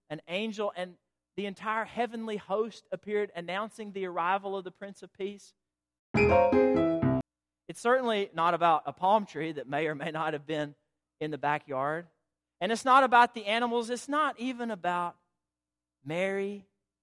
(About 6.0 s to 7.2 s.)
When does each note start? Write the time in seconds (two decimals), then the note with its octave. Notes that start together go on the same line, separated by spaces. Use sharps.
6.14 E1 G#4 D7 D#7
6.29 C5 C#5 F5 A#5
6.52 C4 G#4 C5
6.74 E3 E5
7.02 C2